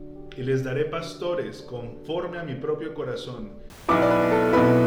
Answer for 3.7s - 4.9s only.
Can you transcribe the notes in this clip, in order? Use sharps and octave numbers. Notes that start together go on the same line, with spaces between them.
B1 B2 B3 E4 D6
D5
B4
A4
B1 B2 B3 E4 B4